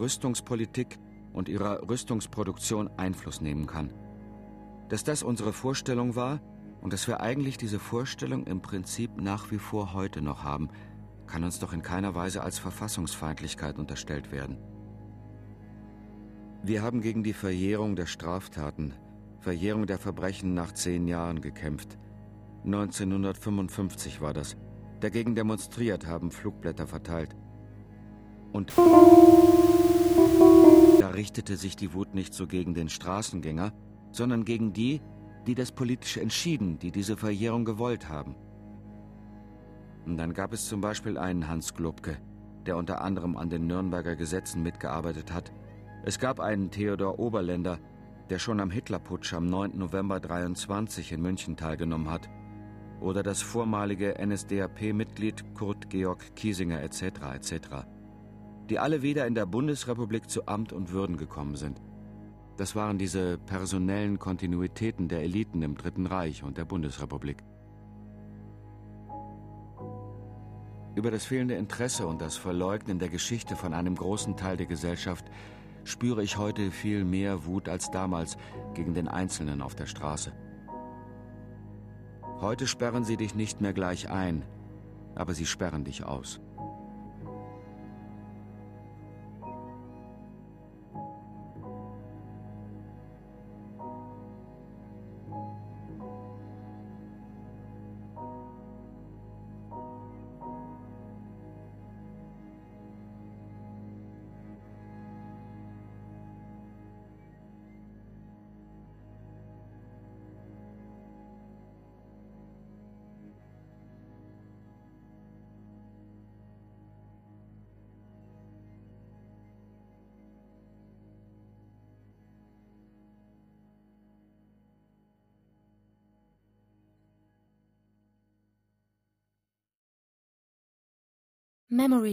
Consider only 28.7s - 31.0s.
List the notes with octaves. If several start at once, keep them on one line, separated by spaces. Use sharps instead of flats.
F4
E4
D#4 F4
E4 F#4
E4 F#4
D#4 F4